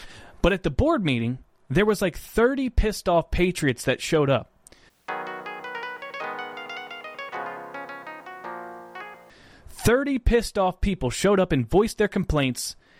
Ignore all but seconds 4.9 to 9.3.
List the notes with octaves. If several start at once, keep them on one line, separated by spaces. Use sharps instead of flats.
D#3 F#3 B3 G#4
F#4
G#4
B4
A#4
B4
C#5
C#5
D#3 G#3 B3 D#5
F#5
F5
F5
F#5
F5
D#5
C#5
C#3 F3 G#3 B3 F#4
F4
C#4
C#4
D#4
F#4
A#2 F3 A#3
F#4
G#4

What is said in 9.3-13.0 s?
30 pissed off people showed up and voiced their complaints